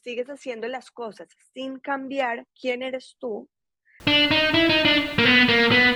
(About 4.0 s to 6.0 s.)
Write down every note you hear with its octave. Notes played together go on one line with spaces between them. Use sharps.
D4
D#4
E4
D#4
D4
A#3
B3
A#3
B3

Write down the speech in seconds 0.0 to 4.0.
sigues haciendo las cosas sin cambiar quién eres tú,